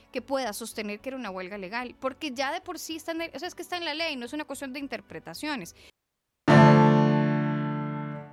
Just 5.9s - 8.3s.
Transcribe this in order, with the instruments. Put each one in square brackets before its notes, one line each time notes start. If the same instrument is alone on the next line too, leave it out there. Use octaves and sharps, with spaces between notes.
[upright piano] D3 F3 A3 D4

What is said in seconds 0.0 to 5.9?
que pueda sostener que era una huelga legal, porque ya de por sí está en, o sea, es que está en la ley, no es una cuestión de interpretaciones,